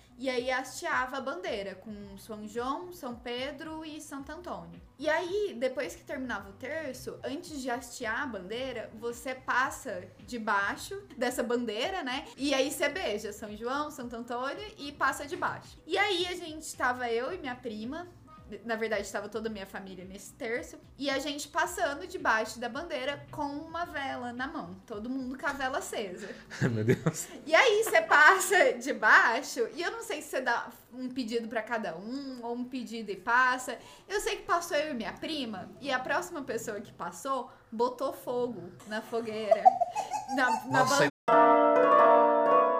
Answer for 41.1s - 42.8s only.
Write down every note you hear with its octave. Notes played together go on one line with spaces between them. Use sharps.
A#3 D4 E5
B4
C#5
D5
A#3 D4 E5
C#5
B4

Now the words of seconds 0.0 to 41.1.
E aí hasteava a bandeira com São João, São Pedro e Santo Antônio. E aí, depois que terminava o terço, antes de hastear a bandeira, você passa debaixo dessa bandeira, né? E aí você beija São João, Santo Antônio e passa debaixo. E aí a gente tava eu e minha prima na verdade, estava toda a minha família nesse terço. E a gente passando debaixo da bandeira com uma vela na mão. Todo mundo com a vela acesa. Meu Deus. E aí você passa debaixo, e eu não sei se você dá um pedido para cada um, ou um pedido e passa. Eu sei que passou eu e minha prima, e a próxima pessoa que passou botou fogo na fogueira. Na, na Nossa, bandeira.